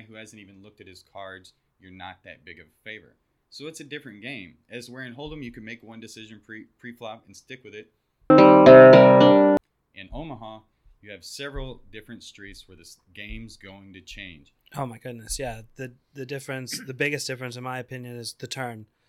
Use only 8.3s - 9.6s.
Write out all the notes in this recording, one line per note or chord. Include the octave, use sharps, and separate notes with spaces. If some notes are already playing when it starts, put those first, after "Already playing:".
Already playing: D#3 C4 D#4
G3
C3
G3 A#4
D4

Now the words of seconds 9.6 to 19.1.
In Omaha, you have several different streets where this game's going to change. Oh my goodness, yeah. The the difference, the biggest difference in my opinion is the turn.